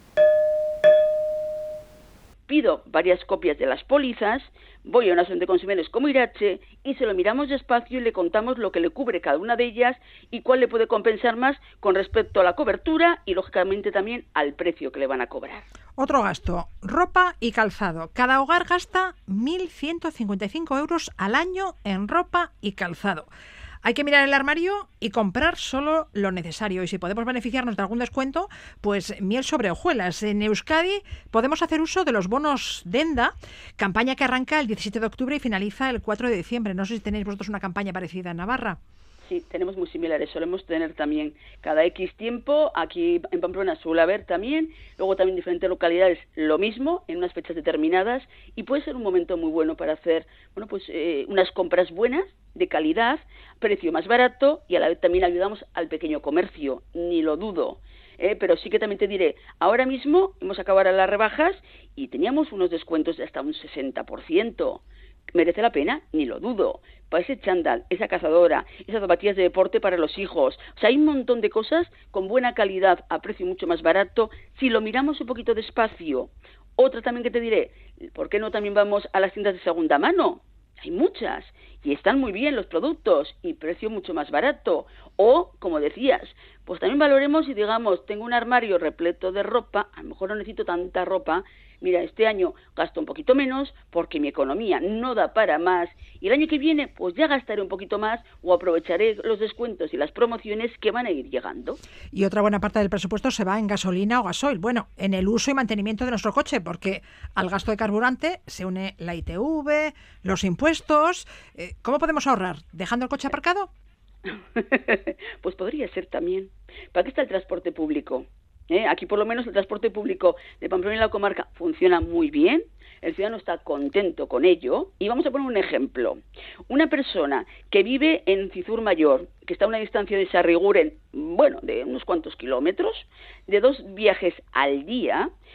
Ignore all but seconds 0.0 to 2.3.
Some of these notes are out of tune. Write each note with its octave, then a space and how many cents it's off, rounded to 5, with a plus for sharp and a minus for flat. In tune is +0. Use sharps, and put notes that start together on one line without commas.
D#5 -30
D#5 -25